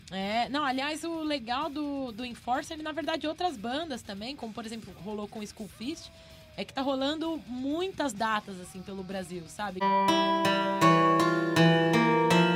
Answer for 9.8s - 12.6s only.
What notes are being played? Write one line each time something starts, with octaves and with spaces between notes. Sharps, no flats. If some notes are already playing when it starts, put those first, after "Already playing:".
Already playing: G3
E4
G3
E3 C#5
F4
E3
A#3
F3 E5